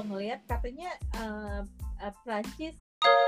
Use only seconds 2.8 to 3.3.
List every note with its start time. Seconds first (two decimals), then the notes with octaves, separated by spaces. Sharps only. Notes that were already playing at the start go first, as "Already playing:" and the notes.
3.02 A#4 C#5 F5 A#5 D#6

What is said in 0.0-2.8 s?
ngelihat katanya uh, uh, Prancis